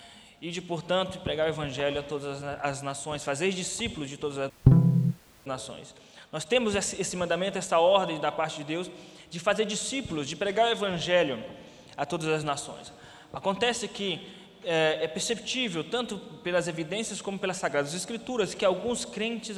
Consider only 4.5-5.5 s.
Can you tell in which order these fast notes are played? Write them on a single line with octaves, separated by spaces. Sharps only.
C3 E3 F3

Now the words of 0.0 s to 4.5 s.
E de, portanto, pregar o Evangelho a todas as nações, fazer discípulos de todas as